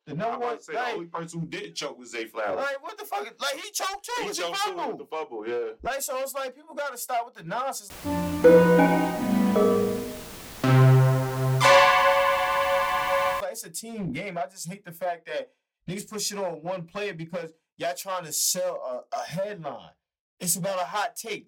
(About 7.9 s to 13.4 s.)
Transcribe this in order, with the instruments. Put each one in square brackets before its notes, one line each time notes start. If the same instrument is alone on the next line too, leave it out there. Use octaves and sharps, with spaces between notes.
[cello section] F2 D4
[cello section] F3 D#4 F#4 [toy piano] E4 [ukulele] B4
[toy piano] C#4 D#5 G#5
[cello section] A2 G3 B3
[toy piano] G#4 A#4 D#5
[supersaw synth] C3
C#5 F#5 A5 B5 C6 D6